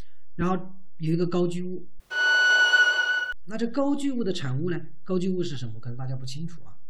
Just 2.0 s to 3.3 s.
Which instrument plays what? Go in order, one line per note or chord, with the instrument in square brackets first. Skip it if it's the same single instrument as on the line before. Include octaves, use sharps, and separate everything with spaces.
[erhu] F#6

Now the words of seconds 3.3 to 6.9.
那这高聚物的产物呢？高聚物是什么？可能大家不清楚啊。